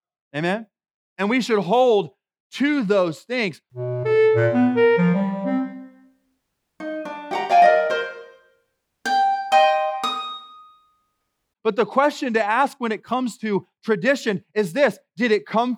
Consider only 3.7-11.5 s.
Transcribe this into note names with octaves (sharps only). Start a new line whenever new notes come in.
B2
A4
A#2
B3
A#4
F3
G3
C4
D#4
D4
G4 F#5 A#5
D5 F5 G5 G#5
A#4 D5 D#5
A#4 C5
G5
D#5 G5 C6
D#6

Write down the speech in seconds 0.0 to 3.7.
Amen? And we should hold to those things.